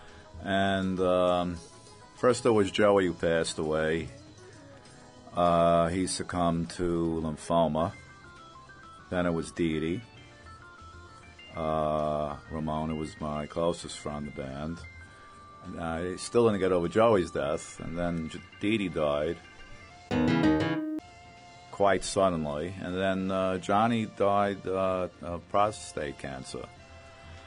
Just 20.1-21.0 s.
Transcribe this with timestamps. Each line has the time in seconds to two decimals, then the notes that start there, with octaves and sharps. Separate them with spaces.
20.11 D#2 B3
20.28 C#3 E3
20.43 D#2 D#4
20.60 C#3 E3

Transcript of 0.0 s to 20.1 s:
And um, first there was Joey who passed away uh, he succumbed to lymphoma. Then it was Dee Dee. Uh, Ramona was my closest friend in the band. And I still didn't get over Joey's death. And then Dee Dee died